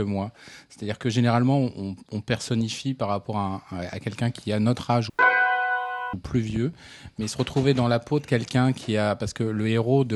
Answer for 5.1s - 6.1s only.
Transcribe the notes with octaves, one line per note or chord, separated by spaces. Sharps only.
B4 C5 F#5